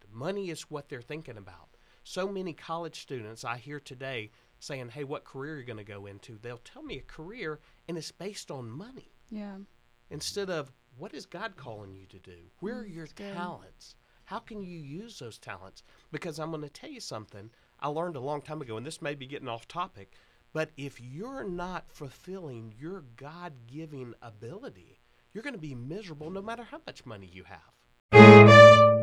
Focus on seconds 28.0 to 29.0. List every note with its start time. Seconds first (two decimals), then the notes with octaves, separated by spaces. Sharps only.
28.13 A2 G#3 G#4
28.48 D5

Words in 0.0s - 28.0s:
Money is what they're thinking about. So many college students i hear today saying hey what career are you going to go into they'll tell me a career and it's based on money Yeah. instead of what is God calling you to do? Where are Mm, your that's good. talents? How can you use those talents? Because I'm going to tell you something I learned a long time ago, and this may be getting off topic, but if you're not fulfilling your God giving ability, you're going to be miserable no matter how much money you have.